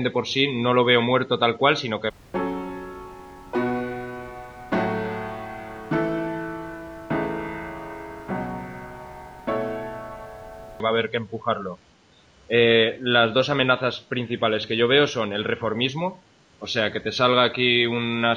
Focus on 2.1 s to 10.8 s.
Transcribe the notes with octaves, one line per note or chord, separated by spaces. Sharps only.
F#3 C#4 A4
B2 B3 F#4 B4
A2 F#3 A3 F#4
E3 A3 E4 A4
C#2 C#3 E3 A3
C#2 B2 F#3
B2 A3 E4 A4 C#5